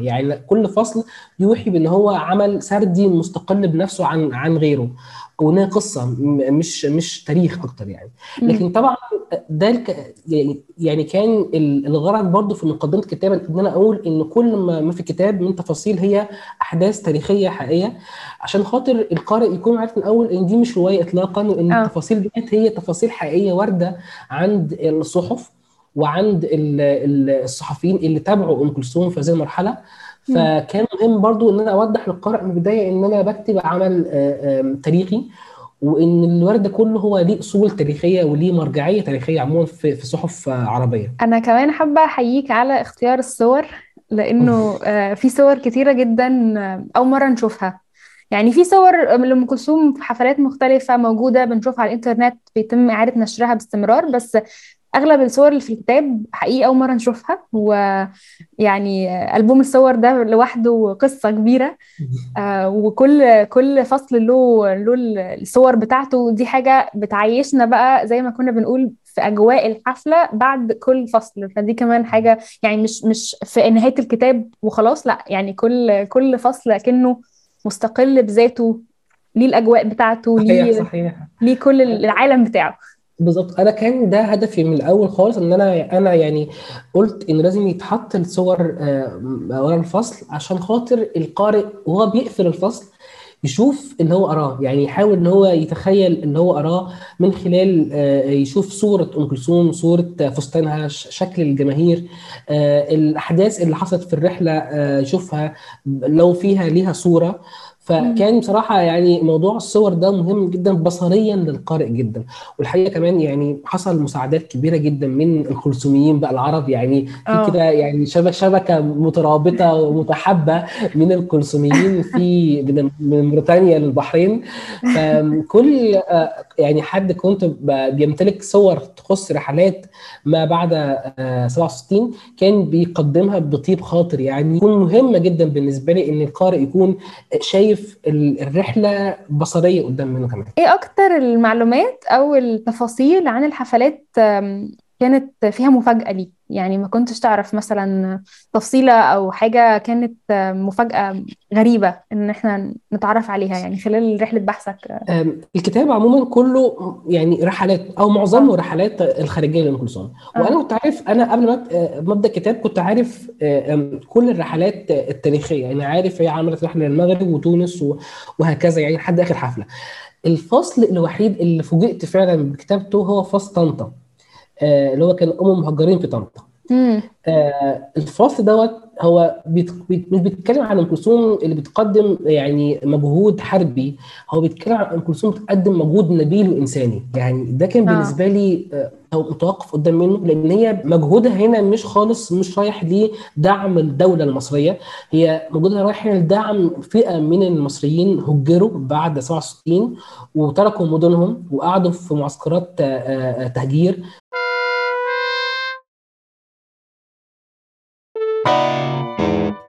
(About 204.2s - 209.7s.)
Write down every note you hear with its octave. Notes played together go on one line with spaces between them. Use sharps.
B4 F5
C5
A4
A#2 C#3 D#4 D5 E5 F#5 B5
E2 D#3 G#3 D#4